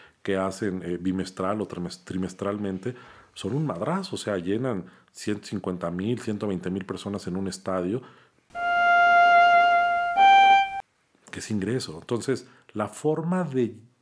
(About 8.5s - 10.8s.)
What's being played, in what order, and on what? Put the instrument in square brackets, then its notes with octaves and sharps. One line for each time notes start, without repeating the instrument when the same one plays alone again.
[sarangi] F5
G5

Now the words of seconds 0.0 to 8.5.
que hacen eh, bimestral o trimestralmente, son un madrazo, o sea, llenan 150 mil, 120 mil personas en un estadio,